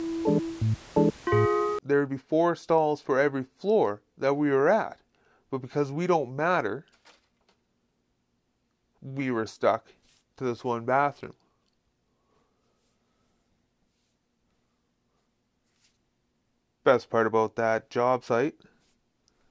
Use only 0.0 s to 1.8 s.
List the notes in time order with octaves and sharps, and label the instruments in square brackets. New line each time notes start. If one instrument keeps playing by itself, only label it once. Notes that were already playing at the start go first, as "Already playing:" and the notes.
Already playing: [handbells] E4
[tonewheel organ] E3 G#3 D4 A4
A2
E3 G#3 D4 A4
[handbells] F4
[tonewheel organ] A2 [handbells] G#4